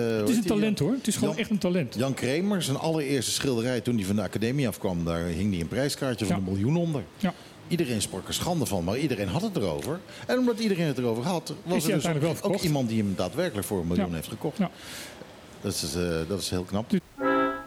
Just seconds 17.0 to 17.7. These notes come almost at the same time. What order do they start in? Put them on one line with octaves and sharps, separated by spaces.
C#4 C3 E4